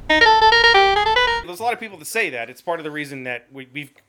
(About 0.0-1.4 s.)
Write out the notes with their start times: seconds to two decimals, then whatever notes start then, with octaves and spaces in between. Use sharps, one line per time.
0.10 D#4
0.21 A#4
0.25 A4
0.41 A4
0.52 A#4
0.63 A#4
0.74 G4
0.96 G#4
1.05 A4
1.16 B4
1.27 A#4